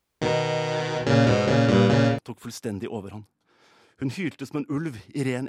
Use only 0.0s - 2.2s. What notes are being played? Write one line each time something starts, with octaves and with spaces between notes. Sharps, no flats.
B2 D#3
A#2 C#3
G#2 B2
A#2 C#3
G2 A#2
A#2 C#3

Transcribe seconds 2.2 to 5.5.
tok fullstendig overhånd. Hun hylte som en ulv i ren